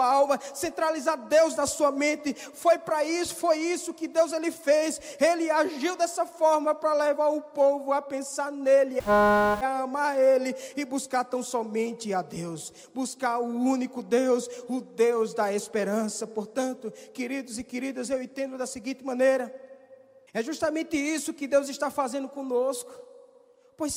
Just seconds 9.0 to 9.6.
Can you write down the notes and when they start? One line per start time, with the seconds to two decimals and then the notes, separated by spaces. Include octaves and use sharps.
9.07 G#3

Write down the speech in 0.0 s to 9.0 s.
alma, centralizar Deus na sua mente. Foi para isso, foi isso que Deus ele fez. Ele agiu dessa forma para levar o povo a pensar nele,